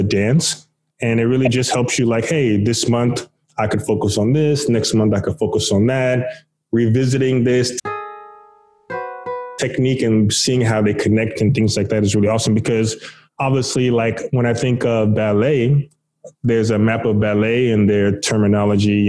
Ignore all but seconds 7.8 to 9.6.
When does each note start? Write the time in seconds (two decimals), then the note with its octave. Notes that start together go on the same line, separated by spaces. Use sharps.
7.85 G#4 A4 D#5
8.90 F#4 B4 C5
9.26 B4